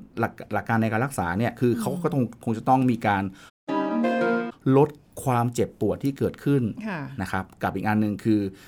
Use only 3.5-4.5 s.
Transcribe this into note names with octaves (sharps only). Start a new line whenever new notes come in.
G3 C#4 D#4
A#3 D#4
F4 C5
F3 A#4